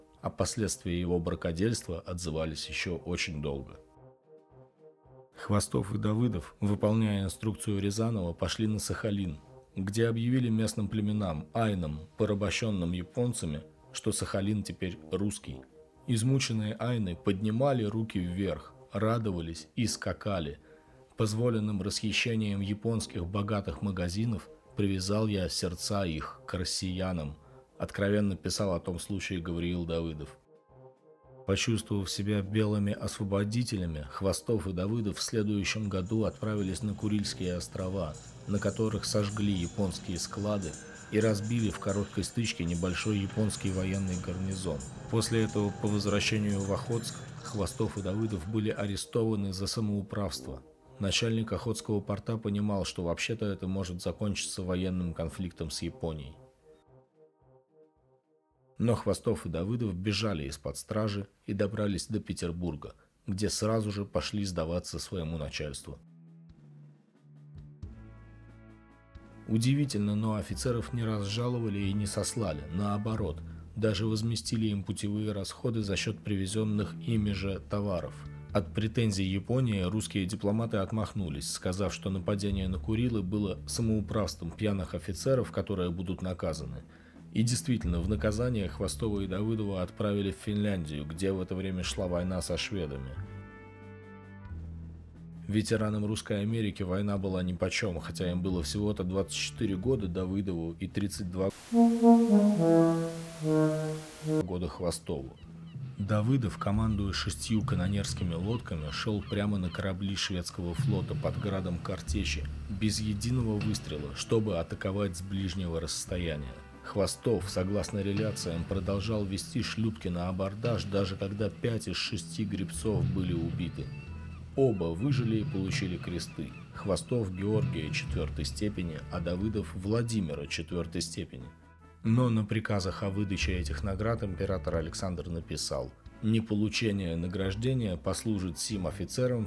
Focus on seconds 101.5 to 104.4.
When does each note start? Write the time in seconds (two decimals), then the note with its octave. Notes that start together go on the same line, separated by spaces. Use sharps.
101.72 A#3
102.00 A#3
102.28 G#3
102.55 E3
103.39 D#3
104.22 D#3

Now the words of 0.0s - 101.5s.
а последствия его бракодельства отзывались еще очень долго. Хвостов и Давыдов, выполняя инструкцию Рязанова, пошли на Сахалин, где объявили местным племенам, айнам, порабощенным японцами, что Сахалин теперь русский. Измученные айны поднимали руки вверх, радовались и скакали. Позволенным расхищением японских богатых магазинов– Привязал я сердца их к россиянам, откровенно писал о том случае Гавриил Давыдов. Почувствовав себя белыми освободителями, Хвостов и Давыдов в следующем году отправились на Курильские острова, на которых сожгли японские склады и разбили в короткой стычке небольшой японский военный гарнизон. После этого по возвращению в Охотск Хвостов и Давыдов были арестованы за самоуправство– Начальник Охотского порта понимал, что вообще-то это может закончиться военным конфликтом с Японией. Но Хвостов и Давыдов бежали из-под стражи и добрались до Петербурга, где сразу же пошли сдаваться своему начальству. Удивительно, но офицеров не разжаловали и не сослали, наоборот, даже возместили им путевые расходы за счет привезенных ими же товаров– от претензий Японии русские дипломаты отмахнулись, сказав, что нападение на Курилы было самоуправством пьяных офицеров, которые будут наказаны. И действительно, в наказание Хвостова и Давыдова отправили в Финляндию, где в это время шла война со шведами. Ветеранам Русской Америки война была нипочем, хотя им было всего-то 24 года Давыдову и 32